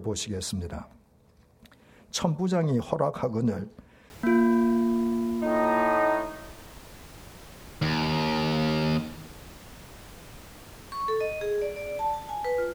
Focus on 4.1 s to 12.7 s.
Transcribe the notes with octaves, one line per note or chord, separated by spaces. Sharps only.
A#3 F4
A2 D#4
D#2
C#6
A4
D#5
G#4
D5
D5
A5
A5
G#5
B4
F4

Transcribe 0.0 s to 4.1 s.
보시겠습니다. 천부장이 허락하거늘